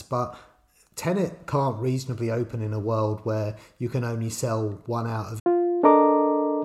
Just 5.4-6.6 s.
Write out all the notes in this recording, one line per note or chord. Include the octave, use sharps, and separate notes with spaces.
F4
D4 A4 A#4 D#5 A#5 D6